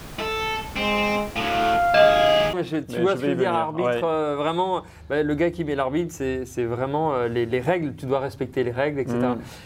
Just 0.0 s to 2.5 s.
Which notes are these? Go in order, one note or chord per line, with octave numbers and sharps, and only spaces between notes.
A4
G#3 C4
A2 F#3 F5
D#2 G#4 D#5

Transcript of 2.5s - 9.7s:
mais je- tu Mais vois je ce que je veux dire, venir, arbitre, ouais. vraiment, bah, le gars qui met l'arbitre, c'est vraiment les, les règles, tu dois respecter les règles, etc. Mm.